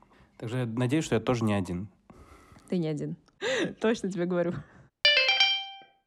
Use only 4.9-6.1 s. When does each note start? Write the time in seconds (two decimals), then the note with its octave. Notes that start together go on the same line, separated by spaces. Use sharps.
5.05 D5
5.17 C5
5.29 G5
5.40 G5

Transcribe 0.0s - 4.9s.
Также надеюсь, что я тоже не один. Ты не один. Точно тебе говорю.